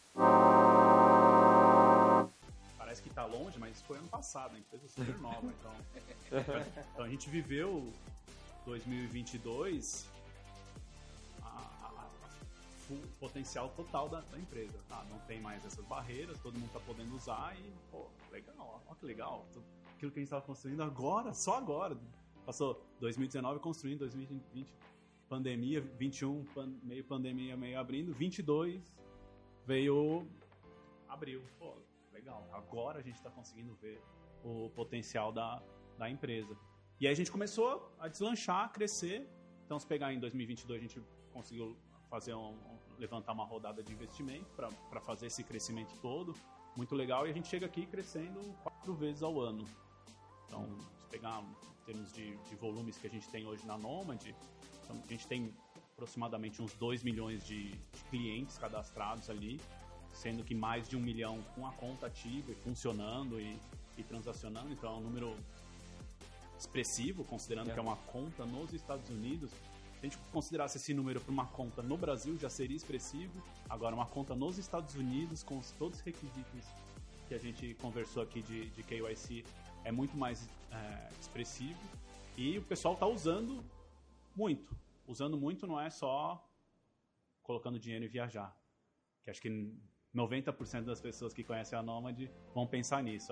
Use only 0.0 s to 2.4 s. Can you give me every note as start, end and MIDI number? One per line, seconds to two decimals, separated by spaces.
0.17 2.20 45
0.17 2.20 54
0.17 2.20 60
0.17 2.20 63
0.17 2.20 67